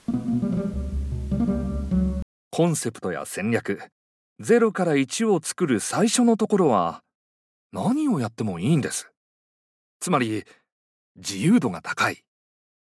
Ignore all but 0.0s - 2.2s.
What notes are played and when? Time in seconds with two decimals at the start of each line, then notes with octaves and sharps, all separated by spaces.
0.08 A#3
0.13 B2 B3
0.28 A#3
0.33 B2
0.42 G3
0.52 B2 F#3 G3
0.73 C#2
0.92 C#2
1.12 B2
1.31 C#3 G3
1.40 A#3
1.48 C#2 G3
1.71 C#2
1.91 C#2 F#3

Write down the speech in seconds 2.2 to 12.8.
コンセプトや戦略、0から1を作る最初のところは、何をやってもいいんです。つまり、自由度が高い。